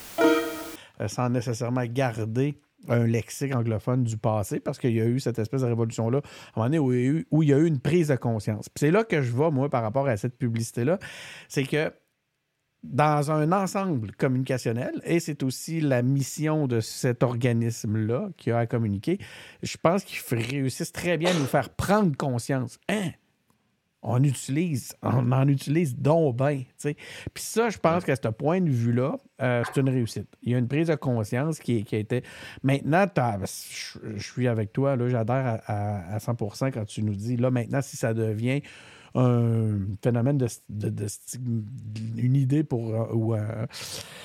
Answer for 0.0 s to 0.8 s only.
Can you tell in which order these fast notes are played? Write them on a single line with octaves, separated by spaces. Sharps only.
E4 A#4 D#4